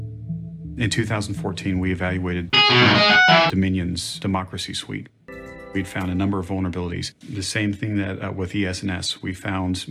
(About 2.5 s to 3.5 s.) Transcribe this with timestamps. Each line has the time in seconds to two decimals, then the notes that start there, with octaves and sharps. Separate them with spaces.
2.54 G#4
2.69 B2
2.82 G#2 B2
2.95 G#4 D#5
3.11 F#5
3.29 E3